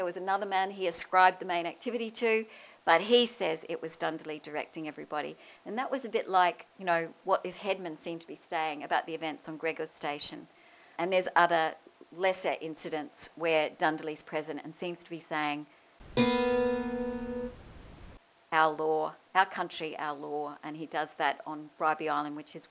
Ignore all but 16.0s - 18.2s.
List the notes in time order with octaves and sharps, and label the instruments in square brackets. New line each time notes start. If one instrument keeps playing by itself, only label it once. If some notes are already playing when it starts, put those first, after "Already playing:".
[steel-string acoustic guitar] A#3 B3 B4